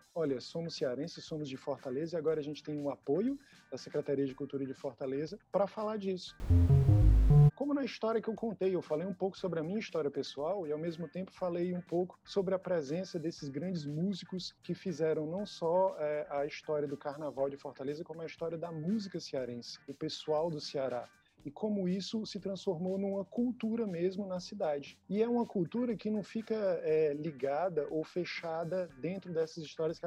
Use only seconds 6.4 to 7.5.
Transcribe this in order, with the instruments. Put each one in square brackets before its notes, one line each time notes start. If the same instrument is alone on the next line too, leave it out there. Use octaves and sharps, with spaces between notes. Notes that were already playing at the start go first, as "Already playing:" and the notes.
[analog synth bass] F2
C#3
G#2
G#1
D3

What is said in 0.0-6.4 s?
olha, somos cearenses, somos de Fortaleza e agora a gente tem um apoio da Secretaria de Cultura de Fortaleza para falar disso.